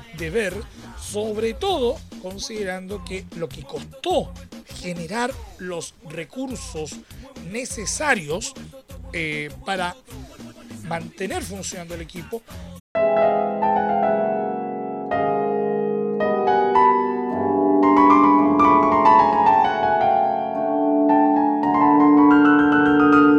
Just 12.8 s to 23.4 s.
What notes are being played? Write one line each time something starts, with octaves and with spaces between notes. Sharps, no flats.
E3 G#3 C4 E5
E5
D#5 F5
G5 A5
F#5 G#5
F5 G5
C#3 F#3 A#3 E5 F#5
G#2 D#3 G#3 C#4 D#5 F5
B2 G3 B3 D#5
F#5 G#5
A5 B5
G2 E3 G#3 C#4
A#5 C6
B5 C#6
C6 D6
B5 C#6
F#2 C#3 F3 A3
D6
B5 C#6
C#6
A#5 C6
A5 B5
G#5 A#5
G#5 A#5
F#3 A3 C#4 G5 A5
F#5 G#5
F#5 G#5
F5 G5
A3 D4 F#4
G5 A5
G#5 A#5
D3 F#3 A#3 D4 G#5 A#5
C6
A5 B5
A#5 C6
B5 C#6
F6 G6
E6 F#6
F6 G6
D3 F#3 A#3 E6 F#6
F6 G6
D#6 F6
D#6 F6